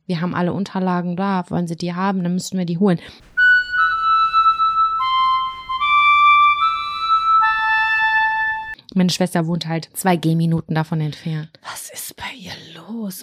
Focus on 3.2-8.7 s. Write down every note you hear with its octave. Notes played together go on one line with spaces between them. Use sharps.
F#6
E6
C6
C6
D6
E6
A5